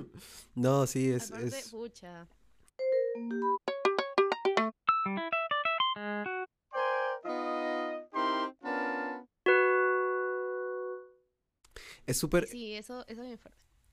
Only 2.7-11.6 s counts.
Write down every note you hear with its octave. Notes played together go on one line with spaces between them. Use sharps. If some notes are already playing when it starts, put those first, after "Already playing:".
C5
A#4
A#3
G4
B5
C#5
G4
C#5
G4
A#5
G4
A3
E6
G3
E4
E5
D5
E5
C6
G#3
F#4
A#4 C5 D5 G5 G#5 C6
B3 D#4 F4 D#5
C4 D#4 E4 G4 A#4 C6
B3 C#4 D4 F4 A#4 A5
F#4 B4